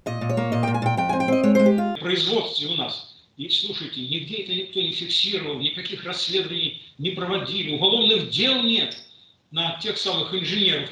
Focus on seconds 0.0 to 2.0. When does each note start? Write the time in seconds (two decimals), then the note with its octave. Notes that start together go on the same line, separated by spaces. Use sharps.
0.06 A#2 D#5
0.21 A#2
0.29 C#5
0.37 A#3
0.52 A#2 D#5
0.63 A#2 G5
0.74 G#5
0.82 A#2 G5
0.97 F2 G5
1.09 C4 G#5
1.20 G5
1.28 C4 D#5
1.43 G#3 C#5
1.55 G#3 C5
1.66 G4
1.78 F4